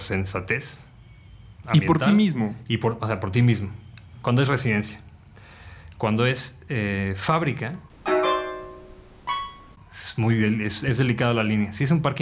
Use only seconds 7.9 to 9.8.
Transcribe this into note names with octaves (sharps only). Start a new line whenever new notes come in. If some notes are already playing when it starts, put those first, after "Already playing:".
D#4 F#4 E5 G5 G#5 D#6
C5 D5 C6 D6
B5 C#6